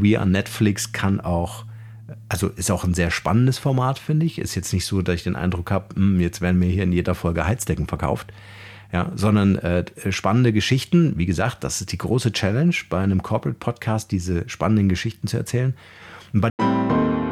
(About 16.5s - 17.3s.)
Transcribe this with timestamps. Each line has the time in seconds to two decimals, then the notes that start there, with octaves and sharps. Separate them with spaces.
16.59 A2 G3 C4 B5
16.90 D#2 D#3 A3 C4 C6